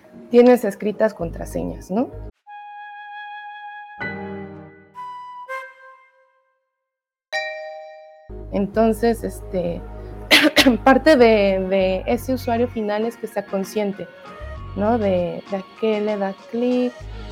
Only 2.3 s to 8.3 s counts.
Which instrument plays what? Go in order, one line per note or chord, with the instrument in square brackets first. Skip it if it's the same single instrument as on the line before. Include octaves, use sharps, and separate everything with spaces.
[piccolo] G#5
[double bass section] F#2 D#3 G3 [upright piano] F#6 B6
[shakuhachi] B5
C5
[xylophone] D#5 G5 A#6 D7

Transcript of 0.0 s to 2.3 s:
tienes escritas contraseñas, ¿no?